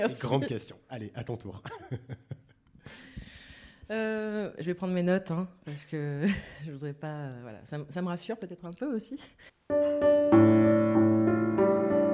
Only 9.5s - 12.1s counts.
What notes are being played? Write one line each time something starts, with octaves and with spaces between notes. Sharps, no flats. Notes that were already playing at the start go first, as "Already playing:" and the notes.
D4
D4
A2
D4
A2
F4
G3
D4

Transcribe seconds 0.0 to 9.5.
grande question. Allez, à ton tour. Euh, je vais prendre mes notes, hein, parce que je voudrais pas. Euh, voilà, ça, me rassure peut-être un peu aussi.